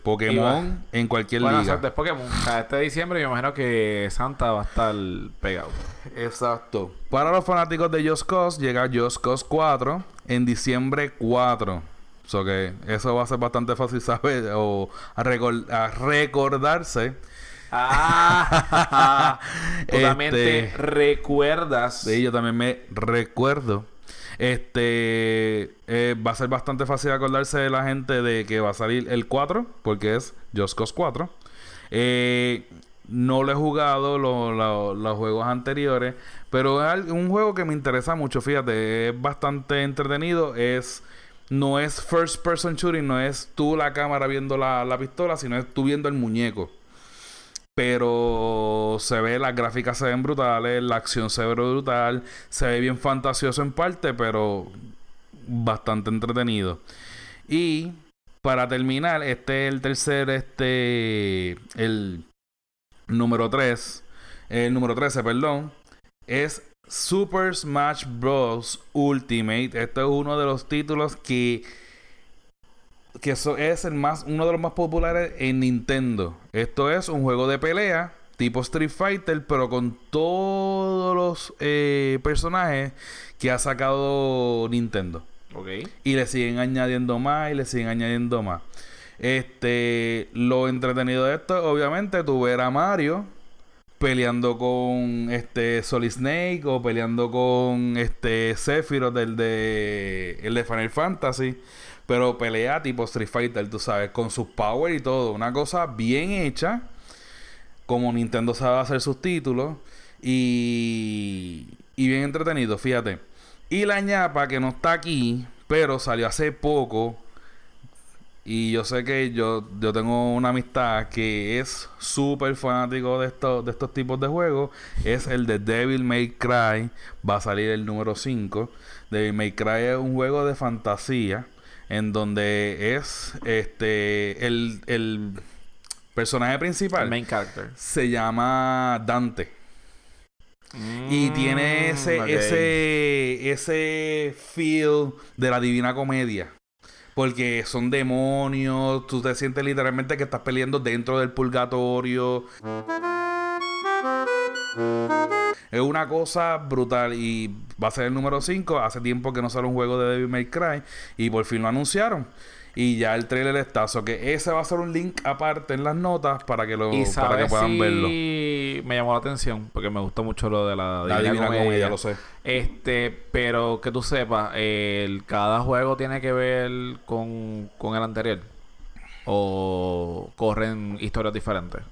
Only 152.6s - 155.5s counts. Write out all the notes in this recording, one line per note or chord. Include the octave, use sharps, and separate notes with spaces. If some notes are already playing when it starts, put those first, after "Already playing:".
A2
E4
F4
C#6
G4
C4
B4
F#6
A#2
D#4
G#4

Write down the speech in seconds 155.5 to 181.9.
Es una cosa brutal y va a ser el número 5. Hace tiempo que no sale un juego de Devil May Cry y por fin lo anunciaron. Y ya el trailer está. So que ese va a ser un link aparte en las notas para que lo para que puedan verlo. Me llamó la atención porque me gustó mucho lo de la, la Divina, Comedia. lo sé. Este, pero que tú sepas, el, cada juego tiene que ver con, con el anterior. ¿O corren historias diferentes?